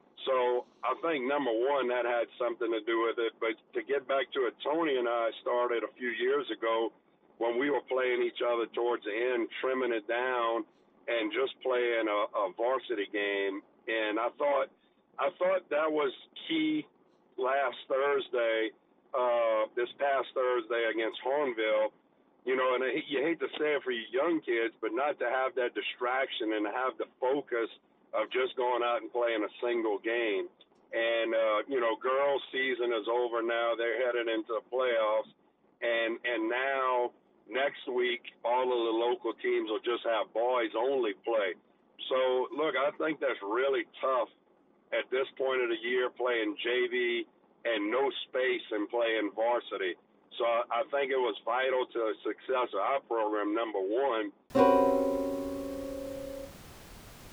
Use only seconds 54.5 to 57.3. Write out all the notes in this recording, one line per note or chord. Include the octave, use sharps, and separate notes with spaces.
C4 C#4 F#4 G4 A#4 B4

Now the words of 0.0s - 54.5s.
So I think number one that had something to do with it. But to get back to it, Tony and I started a few years ago when we were playing each other towards the end, trimming it down and just playing a, a varsity game. And I thought I thought that was key last Thursday, uh, this past Thursday against Hahnville you know, and I, you hate to say it for you young kids, but not to have that distraction and have the focus of just going out and playing a single game. And uh, you know, girls' season is over now; they're headed into the playoffs, and and now next week all of the local teams will just have boys only play. So look, I think that's really tough at this point of the year playing JV and no space and playing varsity. So I think it was vital to the success of our program, number one,